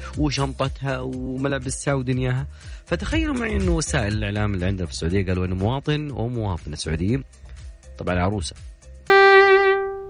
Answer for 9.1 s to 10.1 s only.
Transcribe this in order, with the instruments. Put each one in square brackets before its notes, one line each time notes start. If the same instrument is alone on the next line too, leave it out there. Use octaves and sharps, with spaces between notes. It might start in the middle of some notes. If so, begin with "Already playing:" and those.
Already playing: [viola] G4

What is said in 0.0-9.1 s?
وشنطتها وملابسها ودنياها. فتخيلوا معي إنه وسائل الإعلام اللي عندنا في السعودية قالوا إنه مواطن ومواطنه سعوديين طبعا عروسة.